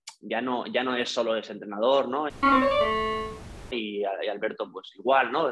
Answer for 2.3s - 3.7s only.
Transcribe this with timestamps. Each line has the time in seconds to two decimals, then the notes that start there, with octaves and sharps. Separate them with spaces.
2.42 C#4
2.52 C4
2.61 C#5
2.71 D5
2.81 A3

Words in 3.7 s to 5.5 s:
Y, Alberto, pues igual, ¿no?